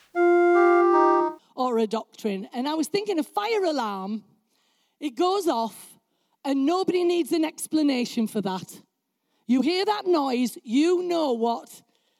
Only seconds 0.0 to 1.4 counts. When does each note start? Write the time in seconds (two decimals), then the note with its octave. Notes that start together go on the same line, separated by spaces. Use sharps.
0.15 F4 F5
0.55 G4
0.93 D#4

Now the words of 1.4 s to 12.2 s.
or a doctrine. And I was thinking a fire alarm, it goes off, and nobody needs an explanation for that. You hear that noise, you know what